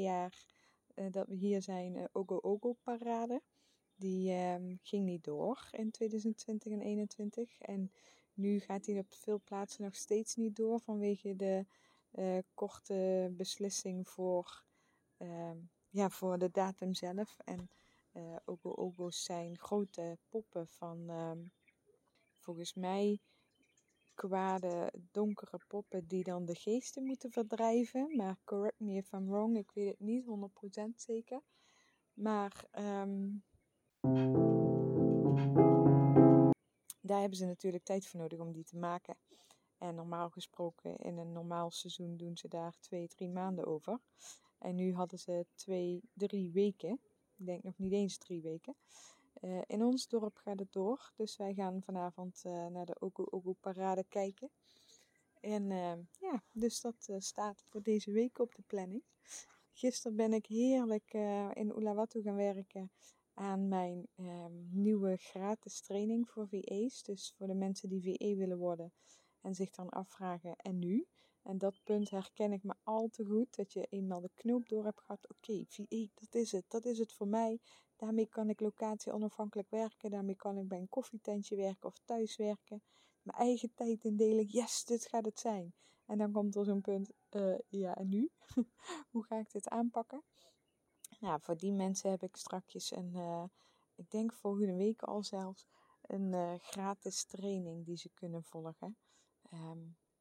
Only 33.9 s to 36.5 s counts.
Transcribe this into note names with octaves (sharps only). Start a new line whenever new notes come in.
C3
E3 A3 C4
C3
E3 A3 C4
C#3
E3 C4 E4 G#4
C#3
E3 C4 E4 G#4